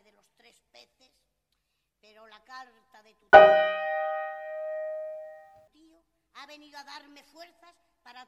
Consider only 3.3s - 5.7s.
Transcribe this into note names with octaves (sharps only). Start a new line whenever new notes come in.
D#5 G5 F#6